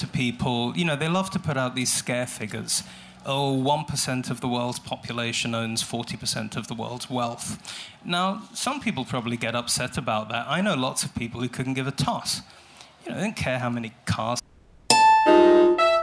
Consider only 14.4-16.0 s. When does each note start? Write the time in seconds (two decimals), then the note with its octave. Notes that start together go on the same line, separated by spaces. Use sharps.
14.90 A5
15.26 G2 G#3 D#4 F4
15.79 E5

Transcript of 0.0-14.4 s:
to people, you know, they love to put out these scare figures oh, 1% of the world's population owns 40% of the world's wealth. Now, some people probably get upset about that. I know lots of people who couldn't give a toss. You know, they don't care how many cars